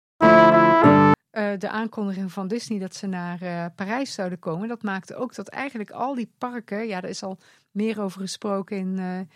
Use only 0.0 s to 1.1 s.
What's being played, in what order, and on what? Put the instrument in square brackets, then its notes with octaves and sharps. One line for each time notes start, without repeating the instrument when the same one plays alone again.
[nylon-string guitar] D3 F3 A3 [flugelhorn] E4
[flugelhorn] E4
[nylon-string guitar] G2 D3 G3 D4 [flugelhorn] A4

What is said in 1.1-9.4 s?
uh, de aankondiging van Disney dat ze naar uh, Parijs zouden komen. Dat maakte ook dat eigenlijk al die parken, ja, daar is al meer over gesproken in, uh,